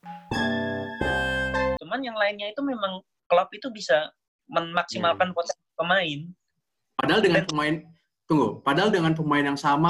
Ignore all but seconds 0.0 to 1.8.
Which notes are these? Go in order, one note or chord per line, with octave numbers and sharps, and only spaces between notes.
F3 G#5
G2 C3 A#3 A5 G#6 A6
C2 C5 C#5
C4 C5 A5